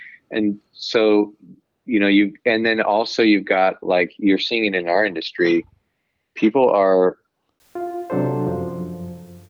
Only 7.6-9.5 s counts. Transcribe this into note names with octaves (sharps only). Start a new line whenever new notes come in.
F4
C3 F#3 D4 A4 C5
F#2 F3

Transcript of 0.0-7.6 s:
And so, you know, you and then also you've got like you're seeing it in our industry, people are